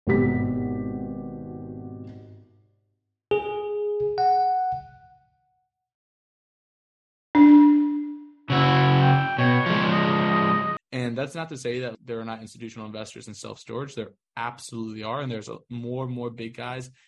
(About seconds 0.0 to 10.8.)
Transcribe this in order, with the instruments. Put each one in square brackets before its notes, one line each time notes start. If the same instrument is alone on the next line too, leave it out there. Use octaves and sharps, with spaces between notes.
[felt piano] G#1 B2 G4 B6
[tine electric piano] G#4
F#5
[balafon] D4
[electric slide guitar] C#3 F#4 [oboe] E4
[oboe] G5
[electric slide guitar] B2 [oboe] C#5
[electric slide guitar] F3 G#3
[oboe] D#5